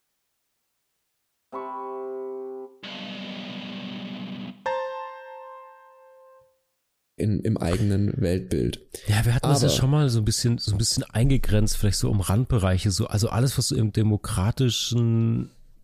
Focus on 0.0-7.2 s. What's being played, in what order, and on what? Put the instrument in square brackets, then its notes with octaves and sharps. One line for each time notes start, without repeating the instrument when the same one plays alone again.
[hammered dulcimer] C3 A5 B5 C#6
[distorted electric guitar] B1 G2
[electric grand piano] C5 A5 A#5 C6 A6